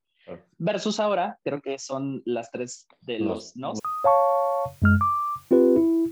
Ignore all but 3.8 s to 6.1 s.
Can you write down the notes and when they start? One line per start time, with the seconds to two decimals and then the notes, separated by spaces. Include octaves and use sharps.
3.85 D#6
4.04 C#5 F5 A5 C#6
4.82 F#2 G#3 F6
5.01 D6
5.51 C4 F4 G4 B4
5.76 E4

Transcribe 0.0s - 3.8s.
Versus ahora, creo que son las tres de los, nos.